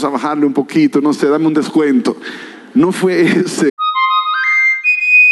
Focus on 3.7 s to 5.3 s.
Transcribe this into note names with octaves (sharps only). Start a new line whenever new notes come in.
D#6
C6
D#6
D#6
G6
C7
D#7
D#7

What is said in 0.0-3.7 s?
a bajarle un poquito, no sé, dame un descuento. No fue ese